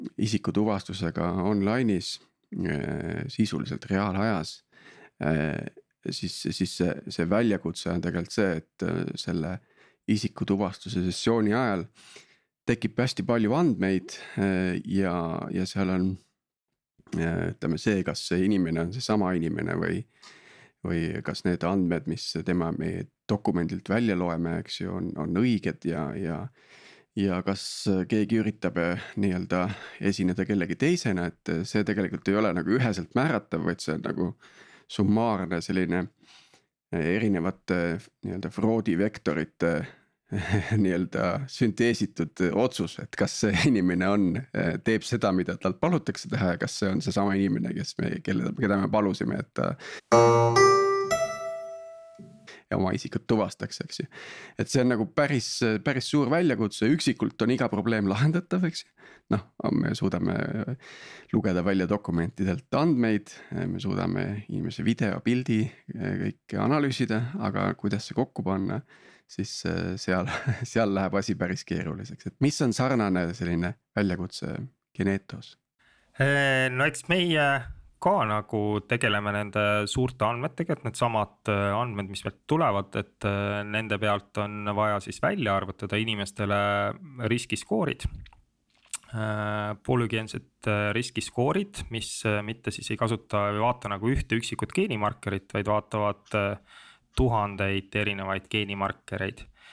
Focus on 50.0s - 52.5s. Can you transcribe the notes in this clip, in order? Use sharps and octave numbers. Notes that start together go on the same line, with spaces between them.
A#2
G4
E5